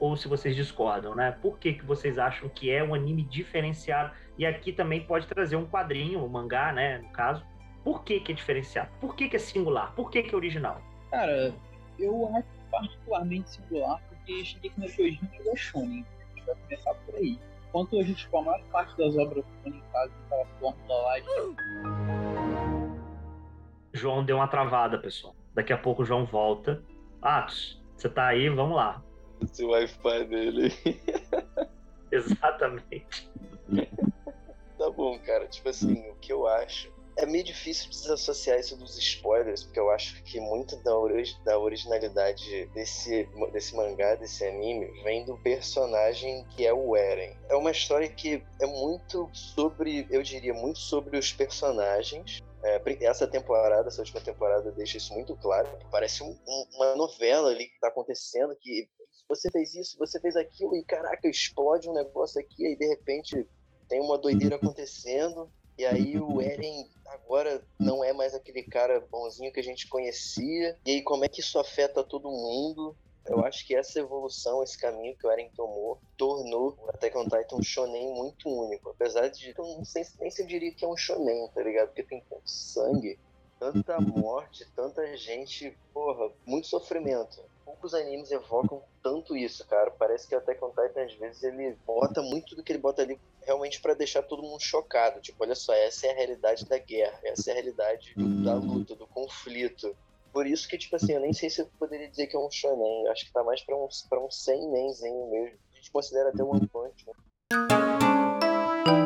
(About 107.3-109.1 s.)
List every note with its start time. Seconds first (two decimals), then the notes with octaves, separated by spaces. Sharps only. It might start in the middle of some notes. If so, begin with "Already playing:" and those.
107.51 A#3 D#6 F#6 G#6
107.70 G#3 C#4
108.01 G#3 D4 C5 D6
108.42 E4 E5
108.86 E3 D#4 B4 D5 G5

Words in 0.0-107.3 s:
Ou se vocês discordam, né? Por que, que vocês acham que é um anime diferenciado? E aqui também pode trazer um quadrinho, um mangá, né? No caso. Por que, que é diferenciado? Por que, que é singular? Por que, que é original? Cara, eu acho particularmente singular porque Shingeki no Kyojin é shonen vai começar por aí. Enquanto a gente, com a maior parte das obras comunicadas naquela fórmula lá. João deu uma travada, pessoal. Daqui a pouco o João volta. Atos, você tá aí, vamos lá. Esse Wi-Fi dele. Exatamente. tá bom, cara. Tipo assim, o que eu acho é meio difícil desassociar isso dos spoilers, porque eu acho que muito da, ori da originalidade desse, desse mangá, desse anime, vem do personagem que é o Eren. É uma história que é muito sobre, eu diria, muito sobre os personagens, é, essa temporada, essa última temporada deixa isso muito claro. Parece um, um, uma novela ali que está acontecendo, que você fez isso, você fez aquilo, e caraca, explode um negócio aqui, e de repente tem uma doideira acontecendo. E aí o Eren agora não é mais aquele cara bonzinho que a gente conhecia. E aí como é que isso afeta todo mundo? Eu acho que essa evolução, esse caminho que o Eren tomou, tornou o Attack on Titan um shonen muito único. Apesar de eu não sei nem se eu diria que é um shonen, tá ligado? Porque tem tanto sangue, tanta morte, tanta gente, porra, muito sofrimento poucos animes evocam tanto isso, cara. Parece que até on Titan, às vezes, ele bota muito do que ele bota ali realmente para deixar todo mundo chocado. Tipo, olha só, essa é a realidade da guerra, essa é a realidade do, da luta, do conflito. Por isso que, tipo assim, eu nem sei se eu poderia dizer que é um shonen. Eu acho que tá mais pra um, pra um seinenzinho mesmo. A gente considera até One Punch, né?